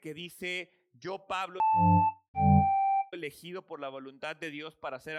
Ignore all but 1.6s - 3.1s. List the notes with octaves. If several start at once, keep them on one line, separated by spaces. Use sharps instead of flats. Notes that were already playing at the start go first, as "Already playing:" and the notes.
Already playing: A5
G2 F3
F2 D3 G3 G5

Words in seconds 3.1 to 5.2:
elegido por la voluntad de Dios para ser